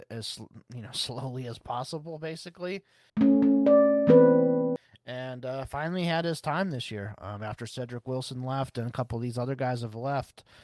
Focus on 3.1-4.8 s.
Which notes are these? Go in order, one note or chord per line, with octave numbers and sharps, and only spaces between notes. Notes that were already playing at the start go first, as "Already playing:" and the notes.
A3 C#4
C#4
D5
E3 B3 C4 B4